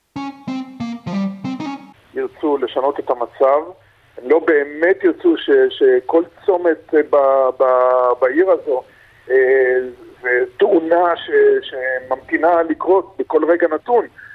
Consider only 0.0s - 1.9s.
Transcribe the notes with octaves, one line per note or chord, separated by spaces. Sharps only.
C#4
C4
A#3
F3
G3
C4
D#4
C#4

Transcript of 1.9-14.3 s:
ירצו לשנות את המצב, הם לא באמת ירצו ש, שכל צומת ב, ב, בעיר הזו אה, זה תאונה שממתינה לקרות בכל רגע נתון.